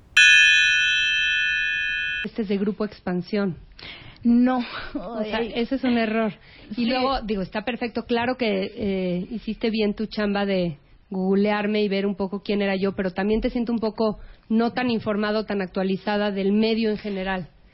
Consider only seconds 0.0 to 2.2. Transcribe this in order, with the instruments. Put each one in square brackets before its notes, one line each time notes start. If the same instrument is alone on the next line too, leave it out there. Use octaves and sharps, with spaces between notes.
[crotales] F#6 G#6 A6 D#7 E7 G7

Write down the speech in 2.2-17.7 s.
este es de Grupo Expansión. No. O sea, ese es un error. Y Sí. luego, digo, está perfecto. Claro que eh, hiciste bien tu chamba de googlearme y ver un poco quién era yo, pero también te siento un poco no tan informado, tan actualizada del medio en general.